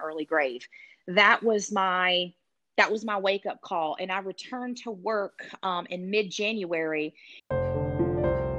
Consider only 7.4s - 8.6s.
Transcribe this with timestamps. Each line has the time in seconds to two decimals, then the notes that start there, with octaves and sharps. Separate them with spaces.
7.50 F1 C5
7.74 D3
7.99 F3
8.17 D5
8.23 C2 C5